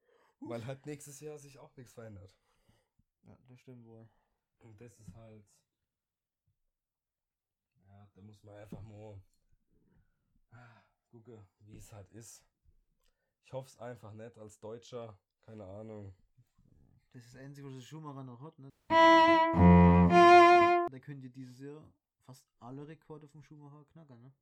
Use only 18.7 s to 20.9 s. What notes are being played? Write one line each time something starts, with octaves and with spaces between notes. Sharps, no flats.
E4
F2
F4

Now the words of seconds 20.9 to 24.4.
Der könnte dieses Jahr fast alle Rekorde vom Schumacher knacken, ne?